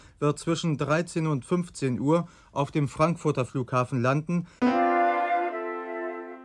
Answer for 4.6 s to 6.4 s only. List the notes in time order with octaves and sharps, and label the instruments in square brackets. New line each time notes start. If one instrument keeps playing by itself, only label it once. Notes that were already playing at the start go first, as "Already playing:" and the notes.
[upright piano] B3
[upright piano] C4 [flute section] D4 F4 B4 F5
[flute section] F4 A4 E5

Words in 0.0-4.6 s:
wird zwischen 13 und 15 Uhr auf dem Frankfurter Flughafen landen,